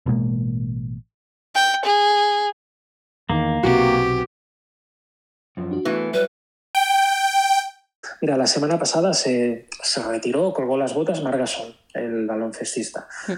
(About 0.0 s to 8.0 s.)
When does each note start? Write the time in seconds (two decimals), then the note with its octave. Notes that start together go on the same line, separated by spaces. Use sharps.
0.06 A1 B2 G#3 A#3
1.55 G5
1.85 G#4
3.30 E2 D#3 A#3
3.63 B1 C3 B3 F#4 G4
5.57 F#2 F3
5.71 D4 F#4
5.85 E3 A3 B3
6.14 F#3 G3 B4
6.75 G5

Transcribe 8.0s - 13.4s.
Mira, la semana pasada se, se retiró, colgó las botas Margasol, el baloncestista.